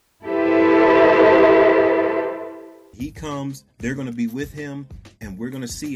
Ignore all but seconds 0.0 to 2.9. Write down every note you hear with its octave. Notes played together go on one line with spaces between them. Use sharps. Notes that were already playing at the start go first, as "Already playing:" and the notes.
E4 G4 A4 B4 C5 E5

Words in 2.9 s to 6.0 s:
He comes, they're going to be with Him, and we're going to see